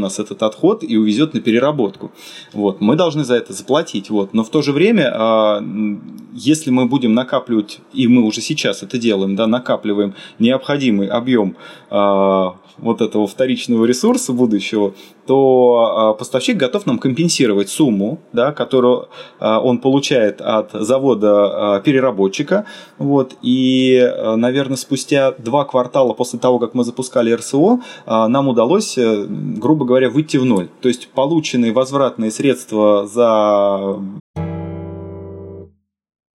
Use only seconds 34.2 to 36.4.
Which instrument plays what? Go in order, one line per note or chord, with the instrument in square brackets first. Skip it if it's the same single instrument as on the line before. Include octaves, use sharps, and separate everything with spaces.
[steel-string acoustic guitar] F#2 E3 G3 G#4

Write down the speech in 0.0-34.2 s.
у нас этот отход и увезет на переработку, вот, мы должны за это заплатить, вот, но в то же время, если мы будем накапливать, и мы уже сейчас это делаем, да, накапливаем необходимый объем вот этого вторичного ресурса будущего, то а, поставщик готов нам компенсировать сумму, да, которую а, он получает от завода а, переработчика. Вот, и, наверное, спустя два квартала после того, как мы запускали РСО, нам удалось, э, грубо говоря, выйти в ноль. То есть полученные возвратные средства за